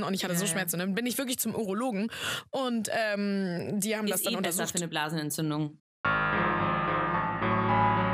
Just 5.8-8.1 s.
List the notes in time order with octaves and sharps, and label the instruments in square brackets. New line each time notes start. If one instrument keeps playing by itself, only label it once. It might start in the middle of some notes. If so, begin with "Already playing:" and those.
[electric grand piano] G#1 C#6 F6
G#2 F3
G#1
G#2 F3
A1 A5 C#6
A2 F#3
A5 C#6
A1 G#5 B5
F#3